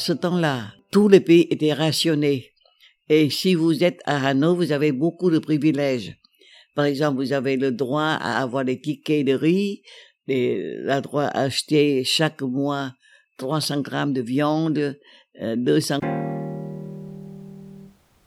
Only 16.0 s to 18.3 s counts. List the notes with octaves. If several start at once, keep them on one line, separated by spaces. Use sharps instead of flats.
D#3 G3 A#3 C#4 F4 C5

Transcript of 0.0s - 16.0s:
ce temps-là, tous les pays étaient rationnés. Et si vous êtes à Hanoi, vous avez beaucoup de privilèges. Par exemple, vous avez le droit à avoir des tickets de riz, le droit à acheter chaque mois 300 grammes de viande, 200